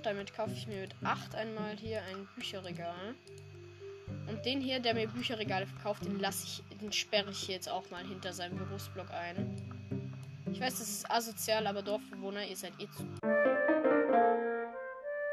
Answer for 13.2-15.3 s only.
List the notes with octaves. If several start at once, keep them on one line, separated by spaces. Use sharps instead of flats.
A3 D5
C4
D5
D#4
C4 A#4
D4
C4
A#3 A4 C5
A#4
C5
D5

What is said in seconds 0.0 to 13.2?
Damit kaufe ich mir mit 8 einmal hier ein Bücherregal. Und den hier, der mir Bücherregale verkauft, den lasse ich, den sperre ich jetzt auch mal hinter seinem Berufsblock ein. Ich weiß, das ist asozial, aber Dorfbewohner, ihr seid eh zu